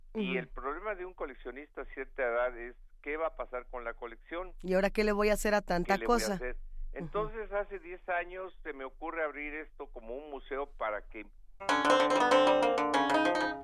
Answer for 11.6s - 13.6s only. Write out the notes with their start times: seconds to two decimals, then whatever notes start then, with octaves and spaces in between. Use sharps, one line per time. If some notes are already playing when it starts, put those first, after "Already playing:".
Already playing: G3
11.69 D3 C#4
11.85 D3
11.90 C4
12.00 D3
12.10 C4
12.15 G3 B3
12.31 D3 C4
12.47 G3
12.62 A#3
12.78 D3
12.94 C#3 C#4
13.10 C#3 D#4
13.25 F3
13.35 D#4
13.40 C#3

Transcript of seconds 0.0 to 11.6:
Y el problema de un coleccionista a cierta edad es qué va a pasar con la colección. ¿Y ahora qué le voy a hacer a tanta ¿Qué le voy a cosa? hacer? Entonces, hace 10 años se me ocurre abrir esto como un museo para que